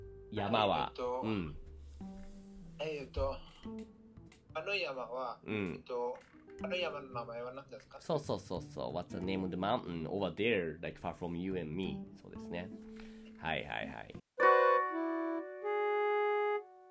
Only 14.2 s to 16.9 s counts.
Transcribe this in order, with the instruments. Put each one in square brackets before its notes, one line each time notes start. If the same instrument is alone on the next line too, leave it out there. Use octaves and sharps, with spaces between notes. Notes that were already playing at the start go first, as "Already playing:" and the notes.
[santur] F#4 D5 [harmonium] B4 C5
[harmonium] E4
G#4